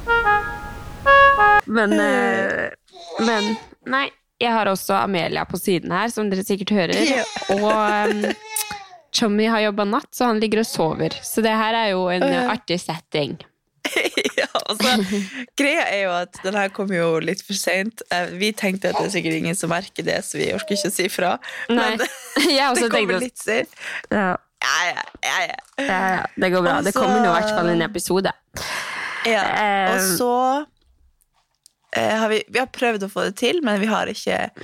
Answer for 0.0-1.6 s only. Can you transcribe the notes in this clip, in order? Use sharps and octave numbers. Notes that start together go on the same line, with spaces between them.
A#4
G#4
C#5
G#4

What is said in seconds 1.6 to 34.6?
Men, eh, men Nei. Jeg har også Amelia på siden her, som dere sikkert hører. Og um, Chommy har jobba natt, så han ligger og sover. Så det her er jo en artig setting. altså, greia er jo at den her kom jo litt for sent. Eh, Vi tenkte at det er sikkert ingen som merker det, så vi orker ikke å si fra. Nei. Men også det kommer litt sent. Ja, Ja, ja, ja, det går bra. Det kommer nå i hvert fall en episode. ja. Og så eh, har vi, vi har prøvd å få det til, men vi har ikke